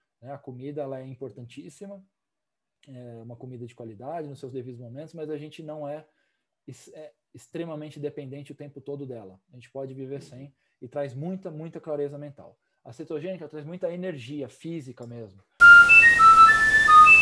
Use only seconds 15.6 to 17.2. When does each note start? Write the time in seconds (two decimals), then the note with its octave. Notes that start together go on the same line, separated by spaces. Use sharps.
15.61 F6
15.89 E7
16.02 A#6
16.19 E6
16.35 E6
16.48 A6
16.72 A6
16.88 D#6
17.06 E7